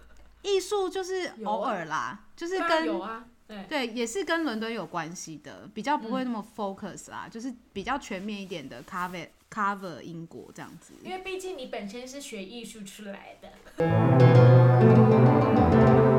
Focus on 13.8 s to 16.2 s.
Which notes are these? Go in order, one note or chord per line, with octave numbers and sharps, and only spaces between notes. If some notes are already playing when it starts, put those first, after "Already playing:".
Already playing: E3
A2
C3
B2 E3
F3
A3
C4
B3
C3 C4
B2
A2 D4
A2 C4
G2
B3
E2
C3 A3
C4
B3